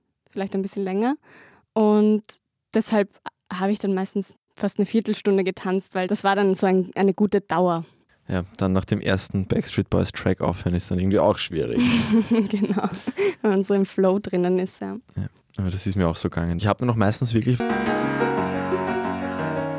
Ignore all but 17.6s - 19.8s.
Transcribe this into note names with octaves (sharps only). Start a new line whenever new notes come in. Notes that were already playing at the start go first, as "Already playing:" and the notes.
Already playing: A#3 F#4
C#2
C#2 D#4 G#4
C#3
A#3 F#4 A#4
F#2
C#4
F#3
A#3 F#4 A#4
F#2
C#4
D#3
C#4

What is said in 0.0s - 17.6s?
vielleicht ein bisschen länger. Und deshalb habe ich dann meistens fast eine Viertelstunde getanzt, weil das war dann so ein, eine gute Dauer. Ja, dann nach dem ersten Backstreet Boys Track aufhören ist dann irgendwie auch schwierig. genau, wenn man so im Flow drinnen ist, ja. ja. Aber das ist mir auch so gegangen. Ich habe mir noch meistens wirklich